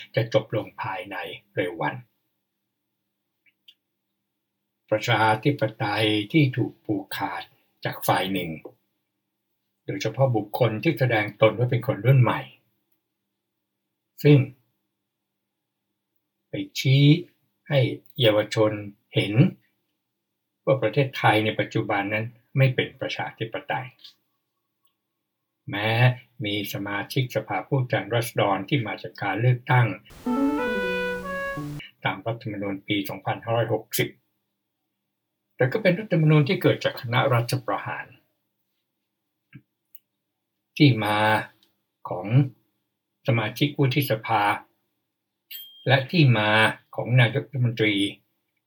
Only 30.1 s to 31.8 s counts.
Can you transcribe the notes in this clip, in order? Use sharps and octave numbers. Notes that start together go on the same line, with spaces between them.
B3 A4
C#4
D4
B3 B4
A3
G3
F#3
C#5
D3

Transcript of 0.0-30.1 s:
จะจบลงภายในเร็ววันประชาธิปไตยที่ถูกผูกขาดจากฝ่ายหนึ่งโดยเฉพาะบุคคลที่แสดงตนว่าเป็นคนรุ่นใหม่ซึ่งไปชี้ให้เยาวชนเห็นว่าประเทศไทยในปัจจุบันนั้นไม่เป็นประชาธิปไตยแม้มีสมาชิกสภาผู้แทนราษฎรที่มาจากการเลือกตั้ง